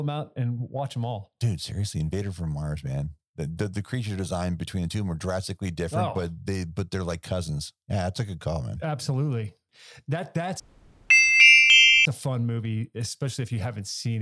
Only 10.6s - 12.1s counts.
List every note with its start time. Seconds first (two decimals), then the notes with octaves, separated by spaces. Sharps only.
11.10 C7 E7
11.40 D7 F7
11.70 E7 G7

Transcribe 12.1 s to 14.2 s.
a fun movie, especially if you haven't seen